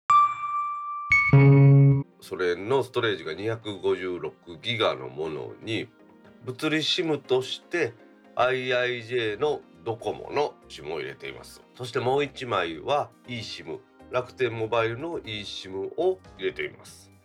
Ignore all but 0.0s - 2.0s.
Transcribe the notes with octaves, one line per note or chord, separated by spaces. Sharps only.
D6
C#7
C#3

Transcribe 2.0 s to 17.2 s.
それのストレージが256ギガのものに 物理 SIM として IIJ のドコモの SIM を入れています。そしてもう1枚は eSIM 楽天モバイルの eSIM を入れています。